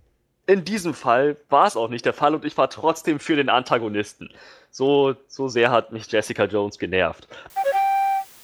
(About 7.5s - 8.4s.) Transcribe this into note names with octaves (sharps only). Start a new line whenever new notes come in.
G5
C#5
G5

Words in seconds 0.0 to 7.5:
In diesem Fall war es auch nicht der Fall und ich war trotzdem für den Antagonisten. So, so sehr hat mich Jessica Jones genervt.